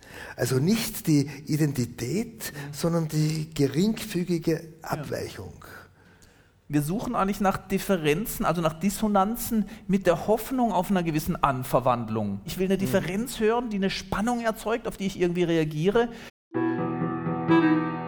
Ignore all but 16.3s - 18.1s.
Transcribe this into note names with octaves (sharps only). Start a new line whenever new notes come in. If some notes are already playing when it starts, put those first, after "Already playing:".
B2 E4
E2
E2
E2
E2 E4
D#4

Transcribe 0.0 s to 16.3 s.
Also nicht die Identität, sondern die geringfügige Abweichung. Wir suchen eigentlich nach Differenzen, also nach Dissonanzen mit der Hoffnung auf einer gewissen Anverwandlung. Ich will eine Mhm. Differenz hören, die eine Spannung erzeugt, auf die ich irgendwie reagiere,